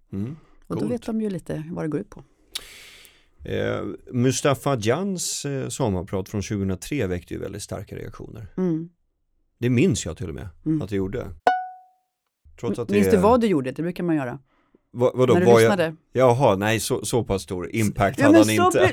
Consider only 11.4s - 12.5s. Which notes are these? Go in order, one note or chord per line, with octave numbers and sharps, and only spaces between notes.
F#5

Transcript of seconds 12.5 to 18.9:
Trots att det Minns du vad du gjorde? Det brukar man göra. vad, vadå, när du var lyssnade. Jag, jaha, nej så, så pass stor impact Ja, hade han så, inte.